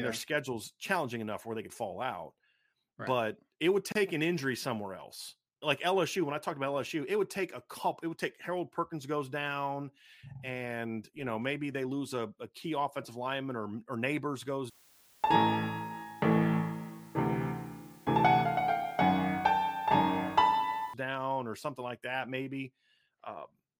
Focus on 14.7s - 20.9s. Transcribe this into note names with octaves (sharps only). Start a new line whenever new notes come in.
A5
A1 A2 E3 G#5 A#5
A1 A2 E3
D2 C3 E3
D2 C3 E3 G#5
A5
F#5 G#5
F5
F#5
F5 G5
G#1 F#2 D#3 F#5 G#5
G5 A5
A5
G#1 F#2 D#3 G#5 A#5
A5 B5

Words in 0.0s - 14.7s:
their schedule's challenging enough where they could fall out. Right. But it would take an injury somewhere else like LSU, when I talked about LSU, it would take a couple, it would take Harold Perkins goes down and, you know, maybe they lose a, a key offensive lineman or, or Nabers goes